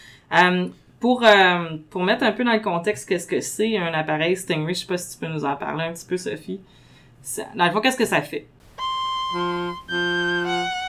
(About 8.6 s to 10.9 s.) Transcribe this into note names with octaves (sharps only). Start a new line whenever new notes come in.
C6
F3
F3 G6
F#5